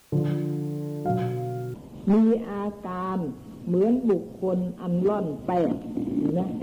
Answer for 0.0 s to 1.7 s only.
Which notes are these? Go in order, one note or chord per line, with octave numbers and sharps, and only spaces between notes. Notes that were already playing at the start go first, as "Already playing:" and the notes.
D3 F3
B2 F#3 F5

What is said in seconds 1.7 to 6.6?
มีอาการเหมือนบุคคลอันล่อนแป้งเห็นไหม